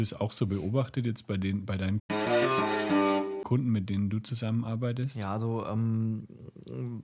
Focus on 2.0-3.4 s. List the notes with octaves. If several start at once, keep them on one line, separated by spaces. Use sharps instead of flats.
G#2
A#2
C3
G#2
G2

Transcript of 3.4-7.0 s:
Kunden, mit denen du zusammenarbeitest? Ja, also ähm,